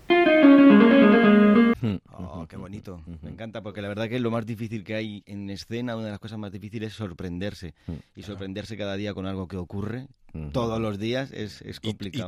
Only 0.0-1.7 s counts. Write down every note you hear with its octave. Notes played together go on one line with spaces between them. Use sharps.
F4
D#4
C#4
C#4
G#3
A#3
C#4
G#3
A#3
G#3
A#3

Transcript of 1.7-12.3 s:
Mm, Oh, qué bonito. Me encanta porque la verdad que lo más difícil que hay en escena, una de las cosas más difíciles es sorprenderse. Y sorprenderse cada día con algo que ocurre Todos los días es, complicado.